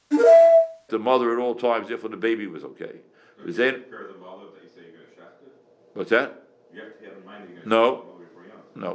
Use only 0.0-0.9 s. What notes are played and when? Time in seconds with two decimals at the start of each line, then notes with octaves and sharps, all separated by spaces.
0.11 D4
0.18 A#4
0.25 E5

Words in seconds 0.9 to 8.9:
the mother at all times if the baby was okay. You Is that- Prepare the mother that you say you're gonna shaft it. What's that? You have to have in mind that you're gonna. No. shaft the mother before you know.